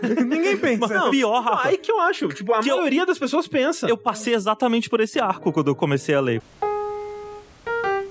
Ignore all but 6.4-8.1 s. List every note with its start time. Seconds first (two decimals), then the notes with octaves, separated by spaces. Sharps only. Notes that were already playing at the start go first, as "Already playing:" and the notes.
6.62 G#4
7.67 A#4
7.84 G4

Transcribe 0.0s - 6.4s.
Ninguém pensa. Não, pior, Rafa. Aí que eu acho, tipo, a Que eu- maioria das pessoas pensa. Eu passei exatamente por esse arco quando eu comecei a ler.